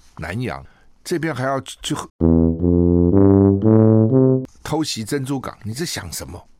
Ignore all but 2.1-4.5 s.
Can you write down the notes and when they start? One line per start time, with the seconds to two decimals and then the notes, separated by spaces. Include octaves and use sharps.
2.21 E2
2.61 F2
3.12 G2
3.63 A2
4.11 C3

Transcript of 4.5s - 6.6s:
偷袭珍珠港，你在想什么？